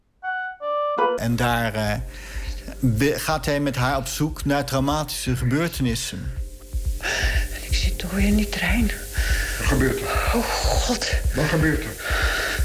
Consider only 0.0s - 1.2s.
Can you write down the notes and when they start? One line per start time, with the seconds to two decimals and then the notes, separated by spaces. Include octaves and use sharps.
0.24 F#5
0.62 D5
0.98 A#3 F4 B4 B5